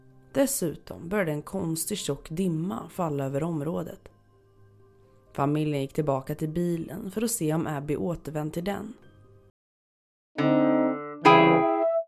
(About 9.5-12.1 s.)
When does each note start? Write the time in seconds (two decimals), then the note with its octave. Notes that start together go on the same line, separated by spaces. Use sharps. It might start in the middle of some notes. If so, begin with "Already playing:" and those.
10.38 D3 C4 D#4
11.25 C2 C#3 E3 E4 G#4 G5
11.62 E5